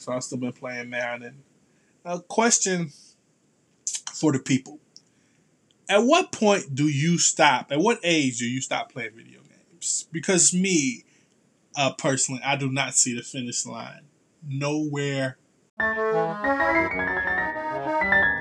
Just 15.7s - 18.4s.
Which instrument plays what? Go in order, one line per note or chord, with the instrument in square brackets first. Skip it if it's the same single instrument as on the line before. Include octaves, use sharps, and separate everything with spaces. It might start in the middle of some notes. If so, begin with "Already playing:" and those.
[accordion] A3 [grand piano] A6
[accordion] A3
E3
G#3
[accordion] C#4 [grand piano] A#6
[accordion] E4 [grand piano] A#6
[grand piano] B6
[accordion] F#2 [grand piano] C7
[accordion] F#2 [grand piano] C#7
[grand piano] G#6
[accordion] F#3 [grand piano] A6
[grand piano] G#6
[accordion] F#3 [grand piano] A6
[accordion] D#4 [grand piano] A#6
[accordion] D#4
C#3
D#4
[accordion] G3 [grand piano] B6
[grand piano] A6
G#6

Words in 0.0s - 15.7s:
So I've still been playing Madden. A question for the people. At what point do you stop? At what age do you stop playing video games? Because me, uh, personally, I do not see the finish line nowhere